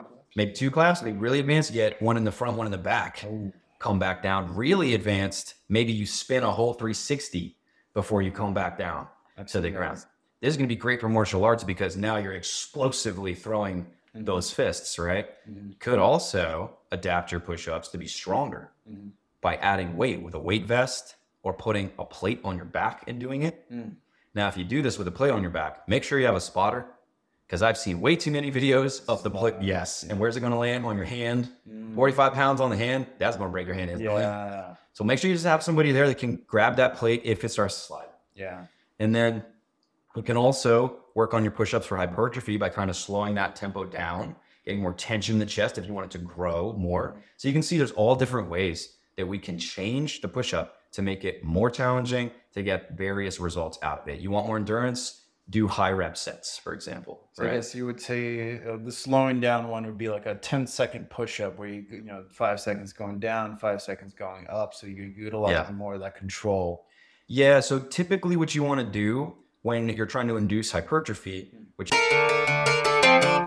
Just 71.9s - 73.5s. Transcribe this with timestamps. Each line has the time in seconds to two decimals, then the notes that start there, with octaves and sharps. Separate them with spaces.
71.92 A3 A#4
72.11 D3
72.29 A3
72.47 D3
72.66 D3 A#4
72.85 A3 A4
73.03 F3 C4
73.22 D3 D4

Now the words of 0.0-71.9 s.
Maybe two claps, maybe really advanced, you get one in the front, one in the back. Oh. Come back down. Really advanced, maybe you spin a whole 360 before you come back down to the ground. This is going to be great for martial arts because now you're explosively throwing mm-hmm. those fists, right? You could also adapt your push ups to be stronger mm-hmm. by adding weight with a weight vest or putting a plate on your back and doing it. Mm. Now, if you do this with a plate on your back, make sure you have a spotter because I've seen way too many videos of the plate. Yes. And where's it going to land? On your hand? Mm. 45 pounds on the hand? That's going to break your hand. yeah, So make sure you just have somebody there that can grab that plate if it starts to slide. yeah, And then you can also work on your push-ups for hypertrophy by kind of slowing that tempo down, getting more tension in the chest if you want it to grow more. So you can see there's all different ways that we can change the push-up to make it more challenging to get various results out of it. You want more endurance? Do high rep sets, for example. So I guess you would say uh, the slowing down one would be like a 10 second push up where you, you know, five seconds going down, five seconds going up. So you utilize Yeah. more of that control. Yeah, so typically what you want to do when you're trying to induce hypertrophy, which